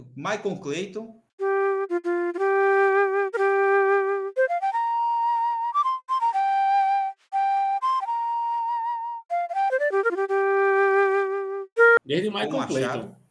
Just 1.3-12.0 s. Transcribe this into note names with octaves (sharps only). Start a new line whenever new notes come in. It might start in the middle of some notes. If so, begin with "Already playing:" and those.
G4
F4
F4
F4
G4
A#4
G4
C5
F5
G5
A#5
D6
C6
C6
A#5
G5
G5
C6
G5
A#5
F5
F5
G5
C5
D5
G4
A#4
F4
G4
G4
A#4